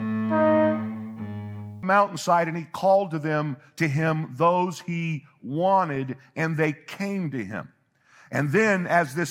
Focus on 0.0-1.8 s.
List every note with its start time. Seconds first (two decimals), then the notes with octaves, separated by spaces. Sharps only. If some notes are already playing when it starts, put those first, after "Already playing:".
Already playing: A2
0.31 D#4
1.16 G#2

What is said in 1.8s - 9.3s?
mountainside and he called to them, to him, those he wanted, and they came to him. And then, as this